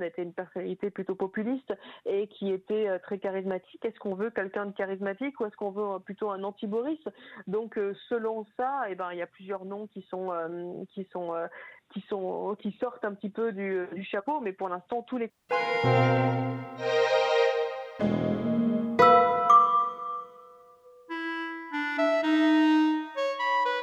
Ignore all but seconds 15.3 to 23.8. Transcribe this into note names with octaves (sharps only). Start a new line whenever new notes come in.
A#4 B4 F5 G#5 C6
B2 C4
A#4 C5 D#5 G5 A#6
E1 A2 G#3
A#3
B4 F5 E6
D6
E4
D4
E5
D#4
C#5
B5
B4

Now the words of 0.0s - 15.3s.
était une personnalité plutôt populiste et qui était très charismatique. Est-ce qu'on veut quelqu'un de charismatique ou est-ce qu'on veut plutôt un anti-Boris? Donc donc euh, selon ça, eh ben il y a plusieurs noms qui sont euh, qui sont euh, qui sont qui sortent un petit peu du, du chapeau, mais pour l'instant tous les